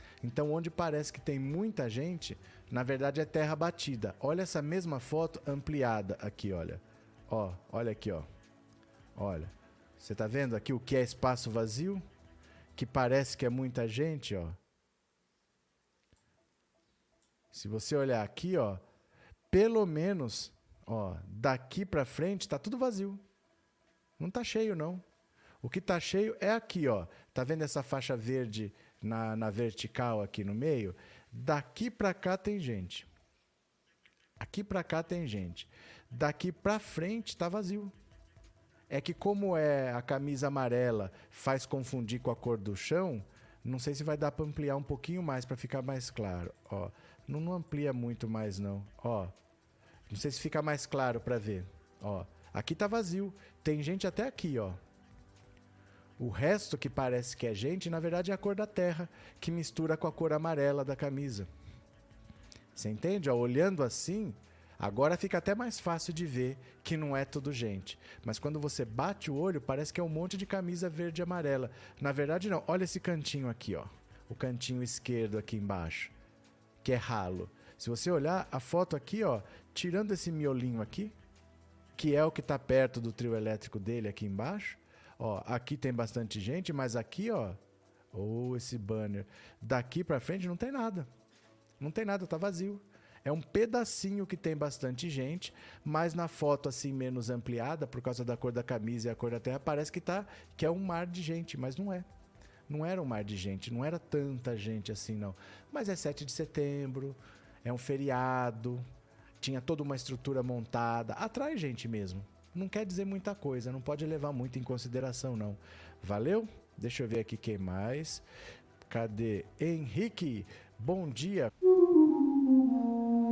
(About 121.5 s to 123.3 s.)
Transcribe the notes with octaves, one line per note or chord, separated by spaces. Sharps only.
F#4
F4
D#4
C#4
C#4
C#4
C4
A#3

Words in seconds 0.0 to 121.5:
Então, onde parece que tem muita gente, na verdade é terra batida. Olha essa mesma foto ampliada aqui, olha. Ó, olha aqui, ó. Olha. Você tá vendo aqui o que é espaço vazio? Que parece que é muita gente, ó. Se você olhar aqui, ó, pelo menos, ó, daqui para frente tá tudo vazio. Não tá cheio, não. O que tá cheio é aqui, ó. Tá vendo essa faixa verde na, na vertical aqui no meio? Daqui para cá tem gente. Aqui para cá tem gente. Daqui para frente tá vazio. É que como é a camisa amarela faz confundir com a cor do chão, não sei se vai dar para ampliar um pouquinho mais para ficar mais claro, ó. Não, não amplia muito mais não, ó. Não sei se fica mais claro para ver, ó. Aqui tá vazio. Tem gente até aqui, ó. O resto que parece que é gente, na verdade é a cor da terra, que mistura com a cor amarela da camisa. Você entende? Ó, olhando assim, agora fica até mais fácil de ver que não é tudo gente. Mas quando você bate o olho, parece que é um monte de camisa verde e amarela. Na verdade, não. Olha esse cantinho aqui, ó. O cantinho esquerdo aqui embaixo, que é ralo. Se você olhar a foto aqui, ó, tirando esse miolinho aqui, que é o que está perto do trio elétrico dele aqui embaixo. Ó, aqui tem bastante gente, mas aqui, ó, ou oh, esse banner, daqui para frente não tem nada. Não tem nada, tá vazio. É um pedacinho que tem bastante gente, mas na foto assim menos ampliada por causa da cor da camisa e a cor da terra parece que tá que é um mar de gente, mas não é. Não era um mar de gente, não era tanta gente assim não. Mas é 7 de setembro, é um feriado, tinha toda uma estrutura montada. Atrai gente mesmo. Não quer dizer muita coisa, não pode levar muito em consideração, não. Valeu? Deixa eu ver aqui quem mais. Cadê? Henrique, bom dia.